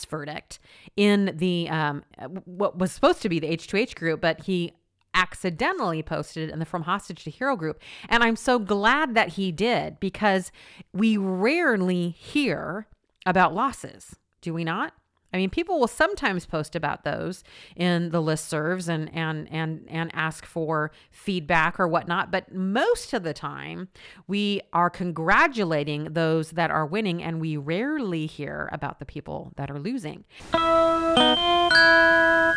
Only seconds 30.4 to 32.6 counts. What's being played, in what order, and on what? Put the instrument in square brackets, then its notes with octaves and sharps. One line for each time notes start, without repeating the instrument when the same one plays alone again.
[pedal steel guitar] E4 E5
[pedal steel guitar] B3 D#4 [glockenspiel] G7
[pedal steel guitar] F4
[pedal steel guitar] E4 [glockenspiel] F#6 G#6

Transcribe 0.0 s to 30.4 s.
verdict in the um, what was supposed to be the H2H group, but he accidentally posted in the From Hostage to Hero group. And I'm so glad that he did because we rarely hear about losses, do we not? I mean, people will sometimes post about those in the listservs and and and and ask for feedback or whatnot, but most of the time we are congratulating those that are winning, and we rarely hear about the people that are losing.